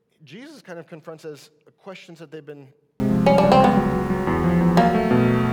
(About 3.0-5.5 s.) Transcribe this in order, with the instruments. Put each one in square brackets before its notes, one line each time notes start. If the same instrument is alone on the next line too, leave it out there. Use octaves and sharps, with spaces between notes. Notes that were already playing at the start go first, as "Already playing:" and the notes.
Already playing: [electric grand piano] C3 G#3
F3
[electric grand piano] G3 [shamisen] C#4
[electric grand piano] C#2 [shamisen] D4
[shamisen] C4
[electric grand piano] C#2 [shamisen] B3
[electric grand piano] F#3
F#3
F#3
E2
F3
E2
[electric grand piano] F#3 [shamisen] A#3
[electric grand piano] A3
B2